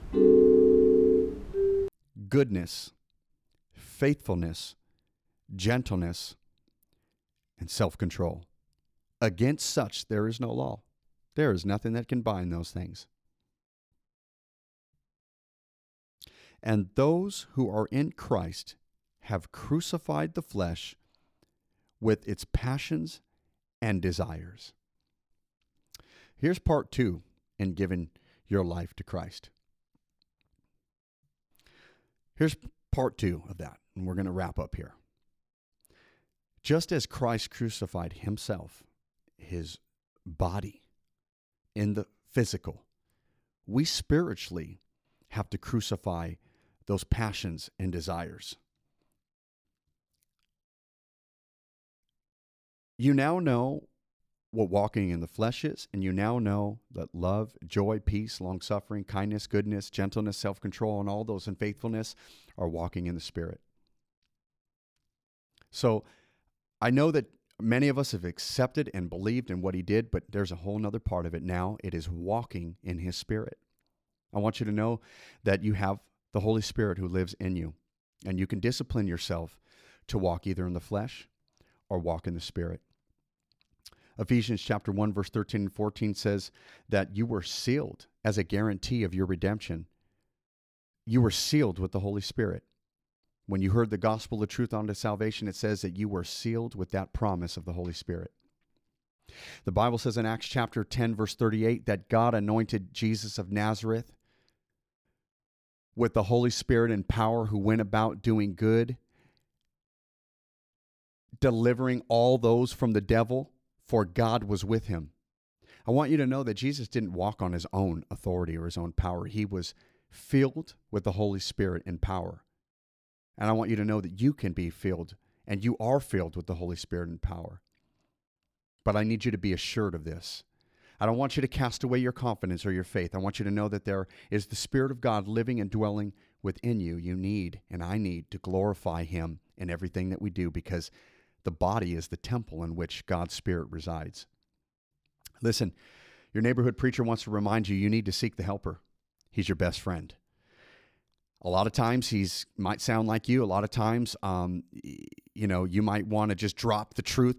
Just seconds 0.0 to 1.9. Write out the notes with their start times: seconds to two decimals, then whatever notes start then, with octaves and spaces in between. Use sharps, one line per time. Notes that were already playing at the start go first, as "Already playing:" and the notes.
0.13 G3 C4 D4 F#4 G#4 A4
1.54 G4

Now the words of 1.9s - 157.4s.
goodness, faithfulness, gentleness, and self control. Against such there is no law. There is nothing that can bind those things. And those who are in Christ have crucified the flesh with its passions and desires. Here's part two in giving your life to Christ. Here's part two of that, and we're going to wrap up here. Just as Christ crucified himself, his body, in the physical, we spiritually have to crucify those passions and desires. You now know what walking in the flesh is, and you now know that love, joy, peace, long suffering, kindness, goodness, gentleness, self control, and all those in faithfulness are walking in the Spirit. So I know that many of us have accepted and believed in what He did, but there's a whole other part of it now. It is walking in His Spirit. I want you to know that you have the Holy Spirit who lives in you, and you can discipline yourself to walk either in the flesh or walk in the Spirit. Ephesians chapter 1 verse 13 and 14 says that you were sealed as a guarantee of your redemption. You were sealed with the Holy Spirit. When you heard the gospel of truth unto salvation, it says that you were sealed with that promise of the Holy Spirit. The Bible says in Acts chapter 10 verse 38 that God anointed Jesus of Nazareth with the Holy Spirit and power who went about doing good, delivering all those from the devil for God was with him. I want you to know that Jesus didn't walk on his own authority or his own power. He was filled with the Holy Spirit and power. And I want you to know that you can be filled and you are filled with the Holy Spirit and power. But I need you to be assured of this. I don't want you to cast away your confidence or your faith. I want you to know that there is the Spirit of God living and dwelling within you. You need, and I need, to glorify Him in everything that we do because the body is the temple in which God's Spirit resides. Listen, your neighborhood preacher wants to remind you you need to seek the helper. He's your best friend. A lot of times he's might sound like you. A lot of times, um, you know, you might want to just drop the truth